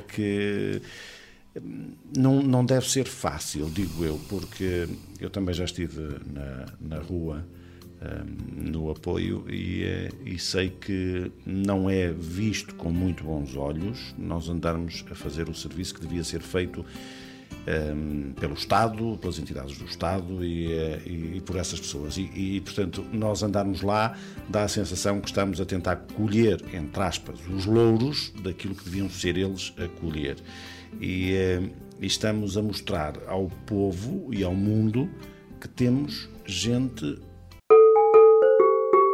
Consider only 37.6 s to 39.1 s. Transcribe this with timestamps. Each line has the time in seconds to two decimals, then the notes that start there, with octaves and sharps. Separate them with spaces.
37.70 A4
37.96 G#5
38.14 A4
38.42 C5
38.60 G4
38.93 G4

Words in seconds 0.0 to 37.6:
que não, não deve ser fácil, digo eu, porque eu também já estive na, na rua hum, no apoio e, e sei que não é visto com muito bons olhos nós andarmos a fazer o serviço que devia ser feito um, pelo Estado, pelas entidades do Estado e, eh, e, e por essas pessoas. E, e, portanto, nós andarmos lá dá a sensação que estamos a tentar colher, entre aspas, os louros daquilo que deviam ser eles a colher. E, eh, e estamos a mostrar ao povo e ao mundo que temos gente